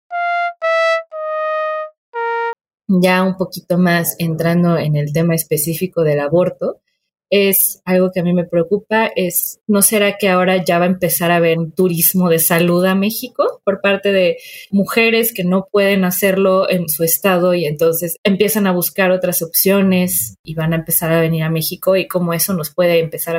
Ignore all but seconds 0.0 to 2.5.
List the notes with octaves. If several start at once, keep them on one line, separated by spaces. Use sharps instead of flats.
F5
E5
D#5
A#4